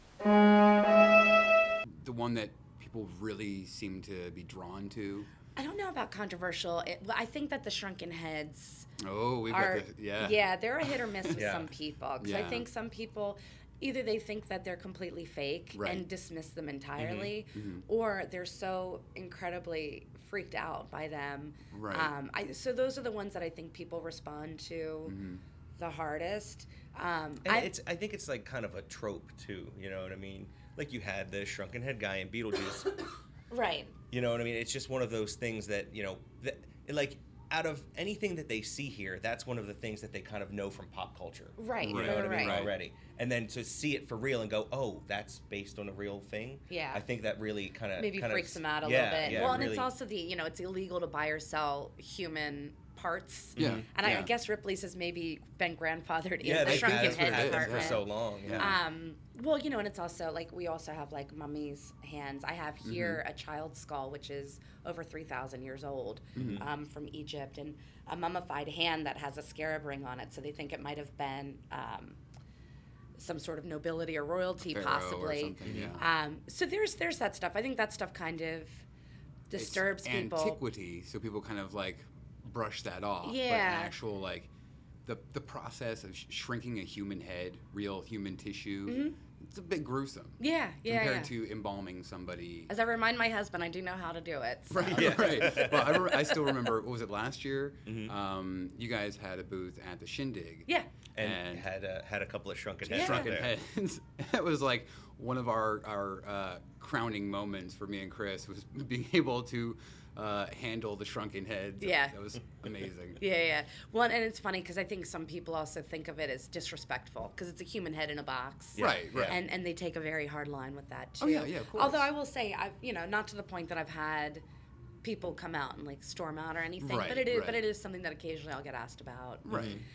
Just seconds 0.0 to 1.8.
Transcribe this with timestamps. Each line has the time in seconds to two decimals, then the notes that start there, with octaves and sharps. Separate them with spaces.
0.22 G#3
0.87 E5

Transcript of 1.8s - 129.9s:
the one that people really seem to be drawn to? I don't know about controversial. It, well, I think that the shrunken heads Oh, we've are got the yeah. yeah they're a hit or miss with Yeah. some people because I think some people either they think that they're completely fake Right. and dismiss them entirely Mm-hmm, or they're so incredibly freaked out by them Right. um, I, so those are the ones that I think people respond to Mm-hmm. the hardest um, And I, it's I think it's like kind of a trope too. You know what I mean? Like you had the shrunken head guy in Beetlejuice. right You know what I mean? It's just one of those things that you know that like out of anything that they see here, that's one of the things that they kind of know from pop culture. Right, You Right, know what I mean right. already, and then to see it for real and go, oh, that's based on a real thing. Yeah. I think that really kind of maybe kind freaks them out a yeah, little bit. Yeah, well, and really- it's also the you know it's illegal to buy or sell human parts. Yeah, And I, I guess Ripley's has maybe been grandfathered yeah, in the they shrunken has for, head it is, for so long. Yeah. Um, well, you know, and it's also like we also have like mummy's hands. I have here a child's skull, which is over 3,000 years old um, from Egypt, and a mummified hand that has a scarab ring on it. So they think it might have been um, some sort of nobility or royalty, Pharaoh possibly. something, yeah. Um, so there's there's that stuff. I think that stuff kind of It's disturbs people. Antiquity, so people kind of like brush that off. But Yeah. actual like the the process of sh- shrinking a human head, real human tissue, Mm-hmm. it's a bit gruesome. Yeah, yeah, Compared yeah. to embalming somebody. As I remind my husband, I do know how to do it. so- Right, right. Well, I, re- I still remember. What was it last year? Mm-hmm. Um, you guys had a booth at the Shindig. Yeah. and, and- had uh, had a couple of shrunken heads. out Shrunken there. heads. That was like one of our our uh, crowning moments for me and Chris was being able to uh, handle the shrunken heads. Yeah. that was amazing. Yeah, yeah. Well, and it's funny because I think some people also think of it as disrespectful because it's a human head in a box. Yeah, Right, right. And and they take a very hard line with that too. Oh, yeah, yeah, of course. Although I will say, I've you know not to the point that I've had people come out and like storm out or anything, Right, but it is but it is something that occasionally I'll get asked about. Right.